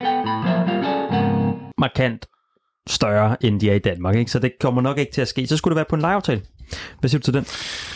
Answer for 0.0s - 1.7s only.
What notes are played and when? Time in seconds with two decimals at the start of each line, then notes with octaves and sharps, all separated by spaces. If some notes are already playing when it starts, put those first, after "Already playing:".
0.01 B3 A4 G5
0.24 A2 B5
0.43 F3 F#3 A#3 A#4 C5 E5
0.66 G3 A#3 F4 F5
0.82 C#4 F#4 G#4 A4 D5
1.09 F2 G#2 C#3 A#3 B3 F#5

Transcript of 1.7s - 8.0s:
markant større, end de er i Danmark, ikke? Så det kommer nok ikke til at ske. Så skulle det være på en lejeaftale. Hvad siger du til den?